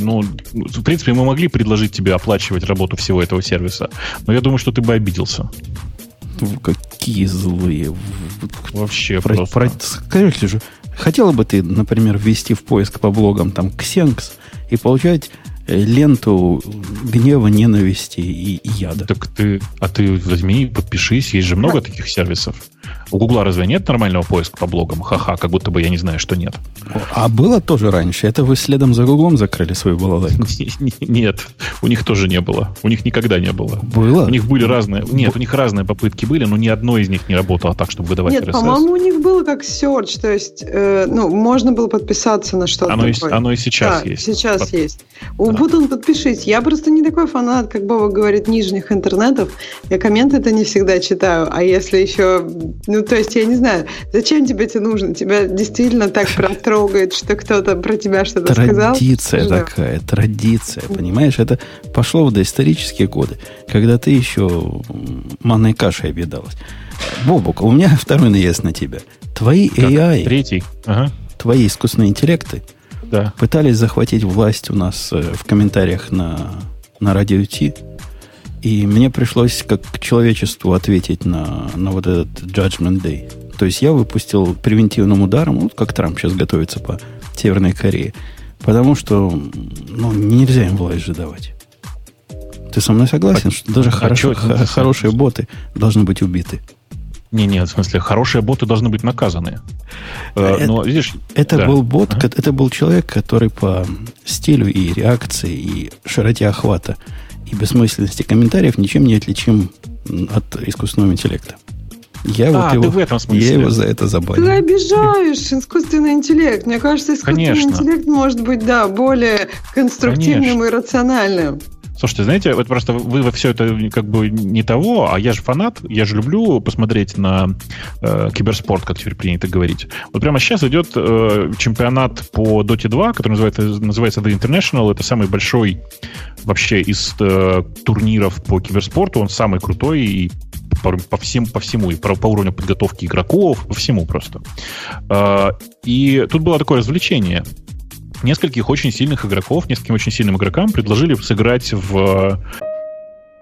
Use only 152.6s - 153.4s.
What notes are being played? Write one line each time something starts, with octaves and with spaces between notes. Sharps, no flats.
D#5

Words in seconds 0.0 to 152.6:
Ну, в принципе, мы могли предложить тебе оплачивать работу всего этого сервиса. Но я думаю, что ты бы обиделся. Какие злые. Вообще про, просто. Про, скажите же, хотела бы ты, например, ввести в поиск по блогам там Ксенкс и получать ленту гнева, ненависти и, и яда. Так ты, а ты возьми, подпишись, есть же много таких сервисов. У Гугла разве нет нормального поиска по блогам? Ха-ха, как будто бы я не знаю, что нет. А было тоже раньше? Это вы следом за Гуглом закрыли свою балалайку? Нет, у них тоже не было. У них никогда не было. Было? У них были разные... Нет, у них разные попытки были, но ни одной из них не работало так, чтобы выдавать Нет, по-моему, у них было как search, то есть, э, ну, можно было подписаться на что-то оно. И, оно и сейчас да, есть. сейчас Под... есть. У да. Бутон подпишись. Я просто не такой фанат, как Боба говорит, нижних интернетов. Я комменты-то не всегда читаю, а если еще ну, то есть, я не знаю, зачем тебе это нужно? Тебя действительно так протрогает, что кто-то про тебя что-то сказал? Традиция такая, традиция, понимаешь? Это пошло в доисторические годы, когда ты еще манной кашей объедалась. Бобок, у меня второй наезд на тебя. Твои как? AI, Третий. Ага. твои искусственные интеллекты да. пытались захватить власть у нас э, в комментариях на, на радио Ти и мне пришлось как человечеству ответить на, на вот этот Judgment Day. То есть я выпустил превентивным ударом, вот как Трамп сейчас готовится по Северной Корее. Потому что ну, нельзя им власть же давать. Ты со мной согласен, а, что даже а хорошо, х- хорошие боты должны быть убиты? Не, не, в смысле, хорошие боты должны быть наказаны. Э, это, Но, видишь, это да. был бот, ага. это был человек, который по стилю и реакции, и широте охвата и бессмысленности комментариев ничем не отличим от искусственного интеллекта. Я а, вот его, в этом смысле. Я его за это забанил. Ты обижаешь искусственный интеллект. Мне кажется, искусственный Конечно. интеллект может быть, да, более конструктивным Конечно. и рациональным. Слушайте, знаете, вот просто вы, вы все это как бы не того, а я же фанат, я же люблю посмотреть на э, киберспорт, как теперь принято говорить. Вот прямо сейчас идет э, чемпионат по Dota 2, который называется, называется The International. Это самый большой вообще из э, турниров по киберспорту. Он самый крутой и по, по, всем, по всему, и по, по уровню подготовки игроков, по всему просто. Э, и тут было такое развлечение нескольких очень сильных игроков, нескольким очень сильным игрокам предложили сыграть в